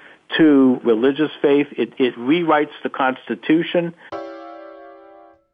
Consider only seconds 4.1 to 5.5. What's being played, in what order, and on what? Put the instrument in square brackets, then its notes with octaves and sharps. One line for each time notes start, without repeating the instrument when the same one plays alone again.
[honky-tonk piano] E4 G4 C#5 D5 F5 E6